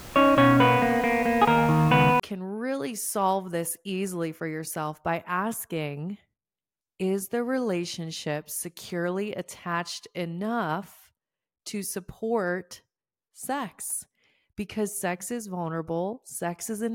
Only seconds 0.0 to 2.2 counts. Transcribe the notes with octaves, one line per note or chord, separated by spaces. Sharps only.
C#4 D#4 C#5
B2 C#4 C#5
A#3 B3 B4
A#3
A#3
A#3
G#4
D#2 A#3 A#4
D#3
C#2 B3 B4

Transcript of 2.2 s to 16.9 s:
can really solve this easily for yourself by asking Is the relationship securely attached enough to support sex? Because sex is vulnerable, sex is an